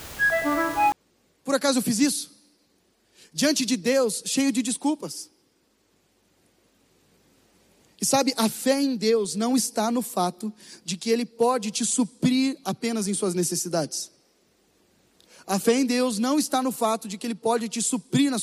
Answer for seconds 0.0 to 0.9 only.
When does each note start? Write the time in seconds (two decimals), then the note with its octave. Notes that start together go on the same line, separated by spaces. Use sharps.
0.19 G#6
0.31 E5
0.43 D4
0.56 E4
0.75 G#5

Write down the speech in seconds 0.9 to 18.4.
Por acaso eu fiz isso? Diante de Deus, cheio de desculpas. E sabe, a fé em Deus não está no fato de que Ele pode te suprir apenas em suas necessidades. A fé em Deus não está no fato de que Ele pode te suprir nas